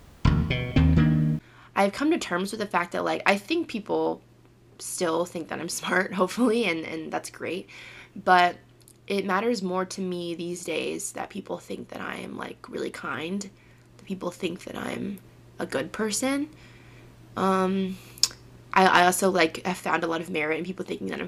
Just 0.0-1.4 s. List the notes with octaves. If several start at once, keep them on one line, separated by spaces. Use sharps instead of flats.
E1 D2
B2
D#2 D#3 C4
D#3 A#3 D4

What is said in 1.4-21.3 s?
I've come to terms with the fact that like I think people still think that I'm smart, hopefully, and and that's great. But it matters more to me these days that people think that I am like really kind, that people think that I'm a good person. Um, I, I also like have found a lot of merit in people thinking that I'm